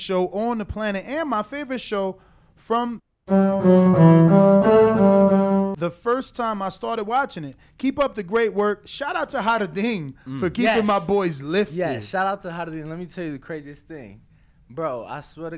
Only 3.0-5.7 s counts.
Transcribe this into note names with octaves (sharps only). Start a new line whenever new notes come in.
G3
F#3
E3
G3
A3
G3
G3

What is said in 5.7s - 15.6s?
the first time I started watching it. Keep up the great work. Shout out to Hadading for keeping Yes. my boys lifted. Yeah, shout out to Hadidin. Let me tell you the craziest thing, bro. I swear to